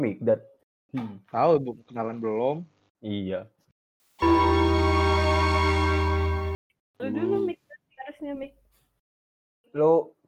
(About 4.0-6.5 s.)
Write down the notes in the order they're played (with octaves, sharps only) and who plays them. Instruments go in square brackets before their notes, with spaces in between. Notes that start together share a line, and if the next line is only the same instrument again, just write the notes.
[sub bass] E2 [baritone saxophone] G3 [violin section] D#4 C#6 [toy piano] E4 B4 B5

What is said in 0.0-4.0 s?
Mikdad. Hmm, tahu bu kenalan belum? Iya.